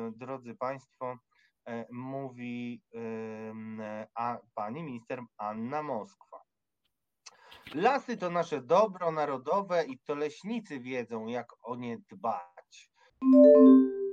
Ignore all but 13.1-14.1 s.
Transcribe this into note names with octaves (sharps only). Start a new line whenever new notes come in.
C4
D5
A4
C4
G4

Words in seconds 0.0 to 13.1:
drodzy Państwo, e, mówi a, pani minister Anna Moskwa. Lasy to nasze dobro narodowe i to leśnicy wiedzą, jak o nie dbać.